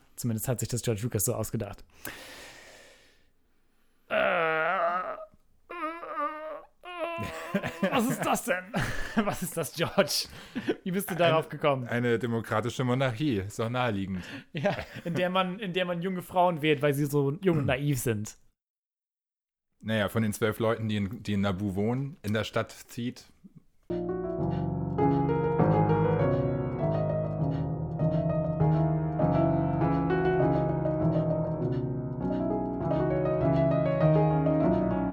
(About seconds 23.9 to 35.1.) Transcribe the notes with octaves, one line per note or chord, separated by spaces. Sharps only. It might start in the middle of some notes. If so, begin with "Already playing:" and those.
Already playing: A#1 A#2 D#4
F#4
E4
F#1 F#2 E3
C#2 C#3 E3 G#4
A#4
A#4
G#1 G#2 E3
G#4
A#4
B4
C#2 B2 C#5
G#1 G#2 D#3 E5
D#5
D#5
D#5
E1 D#2 C#3 E3
F#1 E2 D#3 D#5
E5
D#5
D#5
D#2 D#3 G#4
E4
F#1 F#2 E3 D#4
E4
C#2 C#3 E3
F#4
F#4
C#2 C#3 E3 D#4
D#4
D#4
D#4
E1 E2 D#3 E4
D#4
D#4
D#4
C#2 B2
B1 B2 C#4
D#4
E4
G#4
C#2 C#3 E3 E4
D#4
F#4
C#5
D#5
C#2 C#3 E3 E5
E5
D#5
C#5
D#2 D#3 D#5
G#4
C#4
D#4
B1 A#2 E4
D#4
D#4
C#4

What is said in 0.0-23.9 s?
Zumindest hat sich das George Lucas so ausgedacht. Äh, was ist das denn? Was ist das, George? Wie bist du darauf gekommen? Eine demokratische Monarchie, ist doch naheliegend. Ja, in der man, in der man junge Frauen wählt, weil sie so jung und naiv sind. Naja, von den zwölf Leuten, die in, die in Naboo wohnen, in der Stadt zieht,